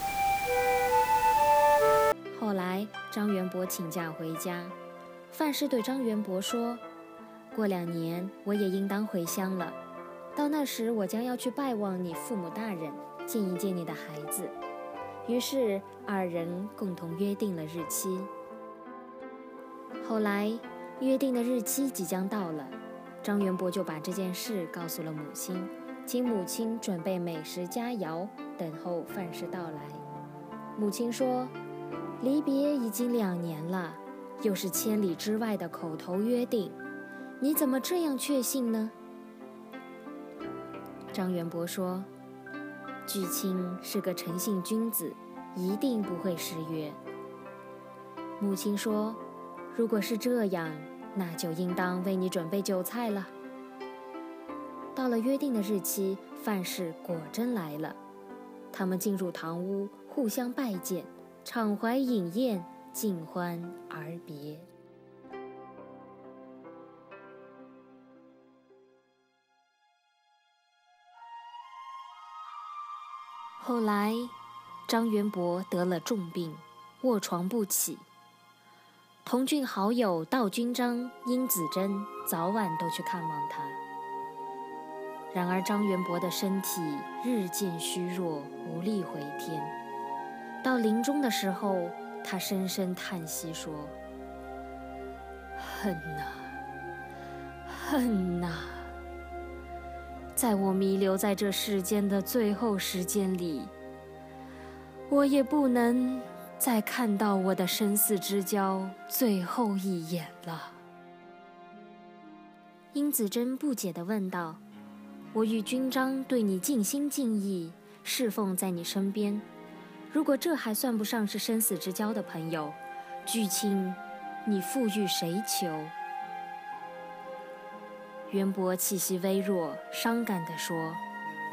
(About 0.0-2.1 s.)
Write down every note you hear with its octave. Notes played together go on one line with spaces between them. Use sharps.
G5
B4
A5
D5
A4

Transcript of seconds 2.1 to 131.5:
后来张元伯请假回家，范氏对张元伯说：“过两年我也应当回乡了，到那时我将要去拜望你父母大人，见一见你的孩子。”于是二人共同约定了日期。后来约定的日期即将到了，张元伯就把这件事告诉了母亲，请母亲准备美食佳肴，等候范氏到来。母亲说：“离别已经两年了，又是千里之外的口头约定，你怎么这样确信呢？”张元伯说。巨卿是个诚信君子，一定不会失约。母亲说：“如果是这样，那就应当为你准备酒菜了。”到了约定的日期，范氏果真来了。他们进入堂屋，互相拜见，畅怀饮宴，尽欢而别。后来，张元伯得了重病，卧床不起。同郡好友道君章、殷子珍早晚都去看望他。然而，张元伯的身体日渐虚弱，无力回天。到临终的时候，他深深叹息说：“恨呐，恨呐！”在我弥留在这世间的最后时间里，我也不能再看到我的生死之交最后一眼了。殷子珍不解地问道：“我与君章对你尽心尽意，侍奉在你身边，如果这还算不上是生死之交的朋友，巨卿，你复与谁求？”袁博气息微弱，伤感地说